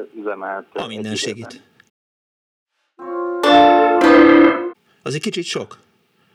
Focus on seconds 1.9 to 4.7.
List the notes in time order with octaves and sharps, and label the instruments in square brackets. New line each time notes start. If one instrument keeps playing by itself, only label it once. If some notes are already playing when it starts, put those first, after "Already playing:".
[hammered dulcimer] C4 C#5 [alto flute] F4
[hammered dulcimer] F3 A#3 [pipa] D4 [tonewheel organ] A4
[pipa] C3 B3 [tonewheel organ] D4 E4 C5